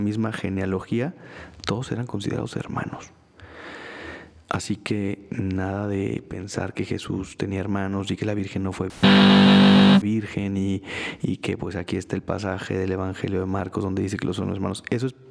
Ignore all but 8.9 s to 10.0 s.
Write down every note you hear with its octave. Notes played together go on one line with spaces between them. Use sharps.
G3 B3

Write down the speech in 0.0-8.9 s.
misma genealogía, todos eran considerados hermanos. Así que nada de pensar que Jesús tenía hermanos y que la Virgen no fue